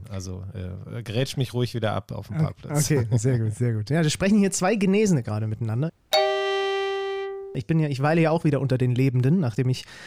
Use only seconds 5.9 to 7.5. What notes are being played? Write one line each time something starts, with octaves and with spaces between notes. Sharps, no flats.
G4 D#5 G5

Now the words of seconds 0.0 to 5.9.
Also äh, grätsch mich ruhig wieder ab auf dem Parkplatz. Okay, sehr gut, sehr gut. Ja, wir sprechen hier zwei Genesene gerade miteinander.